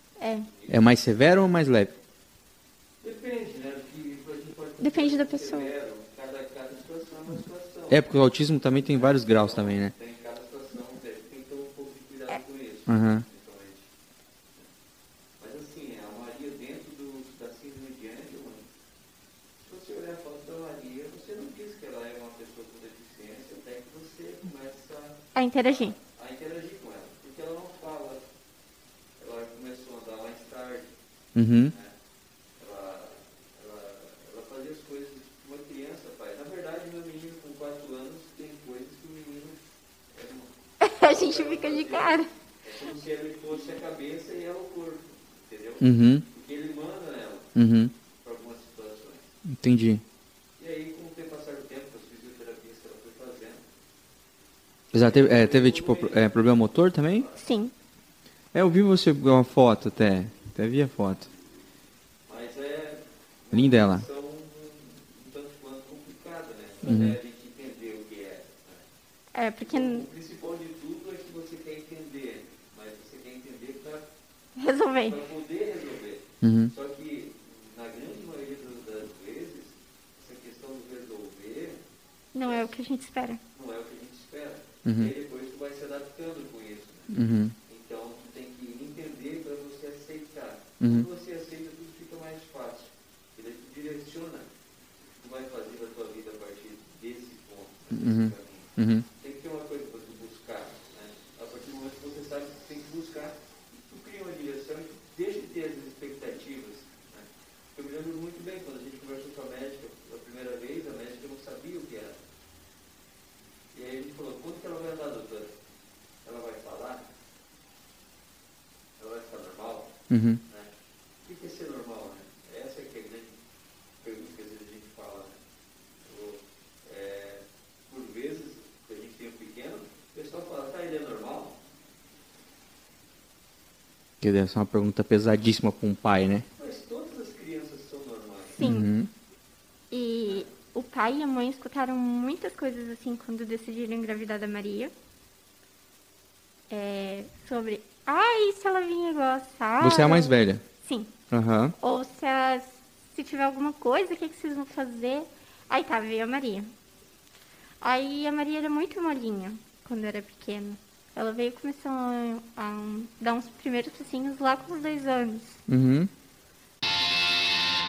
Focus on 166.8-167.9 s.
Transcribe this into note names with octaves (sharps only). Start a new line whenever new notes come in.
F4 A4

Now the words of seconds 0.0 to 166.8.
É. É mais severo ou mais leve? Depende, né? do que a gente pode Depende da pessoa. severo. Cada, cada situação é uma situação. É, porque o autismo também tem vários graus também, né? Tem cada situação, tem que ter um pouco de cuidado com isso. Aham. principalmente. Mas assim, Uhum. Ela, ela, ela fazia as coisas que uma criança faz. Na verdade, meu menino com 4 anos tem coisas que o menino é uma- A gente fica de cara. é como se ele fosse a cabeça e ela o corpo. Entendeu? Uhum. Porque ele manda nela Uhum. para algumas situações. Entendi. E aí, com o tempo passar do tempo, as fisioterapias que ela foi fazendo, Já teve, é, teve tipo, é, problema motor também? Sim. É, eu vi você uma foto até. Até vi a foto. mas é Linda ela. uma situação um tanto quanto complicada, né? Uhum. Até a gente entender o que é. né? É, porque O principal de tudo é que você quer entender, mas você quer entender para resolver. poder resolver. Uhum. Só que, na grande maioria das- das vezes, essa questão do resolver Não é o que a gente espera. não é o que a gente espera. Uhum. E aí depois tu vai se adaptando com isso. né? Uhum. Então tu tem que entender para você aceitar. Uhum. Quando você aceita, tudo fica mais fácil. E daí tu direciona o que tu vai fazer da tua vida a partir desse ponto, Uhum. desse caminho. Uhum. Tem que ter uma coisa para tu buscar. Né? A partir do momento que você sabe que tu tem que buscar, tu cria uma direção e deixa de ter as expectativas. Né? Eu me lembro muito bem, quando a gente conversou com a médica pela primeira vez, a médica não sabia o que era. E aí a gente falou, quando que ela vai andar, doutora? Ela vai falar? Ela vai ficar normal? Uhum. né? O que que é ser normal, né? Essa é que é a grande pergunta que às vezes a gente fala, né? Ou, é, por vezes, que a gente tem um pequeno, o pessoal fala, tá, ele é normal? Que deve ser uma pergunta pesadíssima para um pai, né? Mas todas as crianças são normais. Sim. Uhum. E o pai e a mãe escutaram muitas coisas assim quando decidiram engravidar da Maria. É, sobre, ai, se ela vinha igual a Sara. Você é a mais velha. Sim. Aham. Ou se, a- se tiver alguma coisa, o que, que vocês vão fazer? Aí tá, veio a Maria. Aí a Maria era muito molinha quando era pequena. Ela veio começou a, a dar uns primeiros passinhos lá com os dois anos. Uhum.